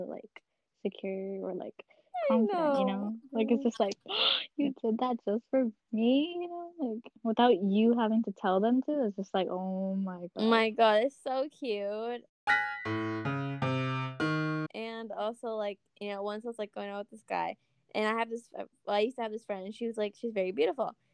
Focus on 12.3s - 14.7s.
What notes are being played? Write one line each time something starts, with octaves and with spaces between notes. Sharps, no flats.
G#5 F6 F#6 A#6 B6
A2
C#3
C3
D#3